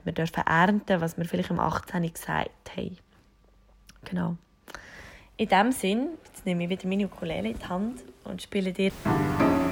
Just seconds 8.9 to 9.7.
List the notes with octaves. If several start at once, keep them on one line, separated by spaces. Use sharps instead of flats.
B1 E2 G2 D3
A#1 F2 C#4 D#4 D#6 D7